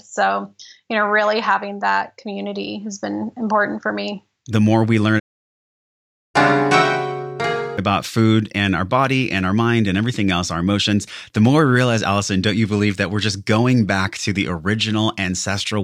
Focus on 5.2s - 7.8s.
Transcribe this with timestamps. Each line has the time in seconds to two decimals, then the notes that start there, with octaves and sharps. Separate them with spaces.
6.35 C#3 G3 G#3 B3 C#4 D4
6.71 F#4 G4 B4 D#5 E5 G5
7.40 A#3 G#4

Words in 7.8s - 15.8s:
about food and our body and our mind and everything else, our emotions, the more we realize, Allison, don't you believe that we're just going back to the original ancestral